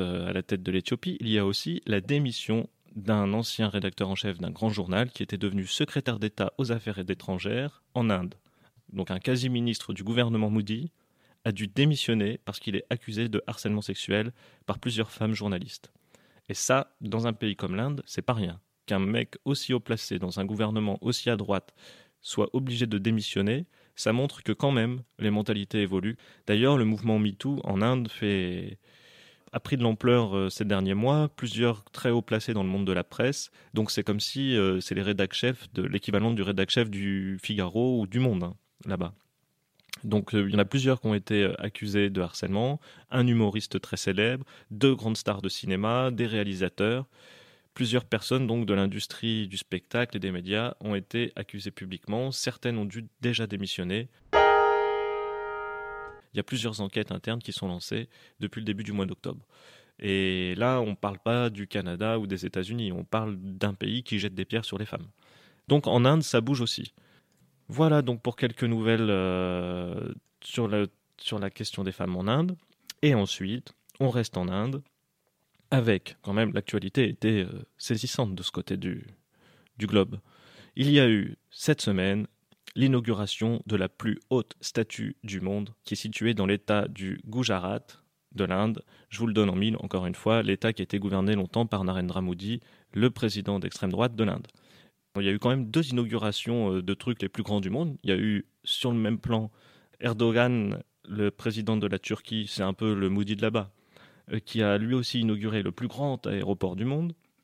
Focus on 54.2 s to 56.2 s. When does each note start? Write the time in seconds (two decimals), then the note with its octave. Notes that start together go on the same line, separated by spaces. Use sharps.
54.33 G#4 A#4 D#5 G5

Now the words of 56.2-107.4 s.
Il y a plusieurs enquêtes internes qui sont lancées depuis le début du mois d'octobre. Et là, on ne parle pas du Canada ou des États-Unis, on parle d'un pays qui jette des pierres sur les femmes. Donc en Inde, ça bouge aussi. Voilà donc pour quelques nouvelles euh, sur, sur la question des femmes en Inde. Et ensuite, on reste en Inde avec quand même l'actualité était euh, saisissante de ce côté du, du globe. Il y a eu cette semaine l'inauguration de la plus haute statue du monde qui est située dans l'état du Gujarat de l'Inde. Je vous le donne en mille, encore une fois, l'état qui a été gouverné longtemps par Narendra Modi, le président d'extrême droite de l'Inde. Il y a eu quand même deux inaugurations euh, de trucs les plus grands du monde. Il y a eu sur le même plan Erdogan, le président de la Turquie, c'est un peu le Modi de là-bas, euh, qui a lui aussi inauguré le plus grand aéroport du monde.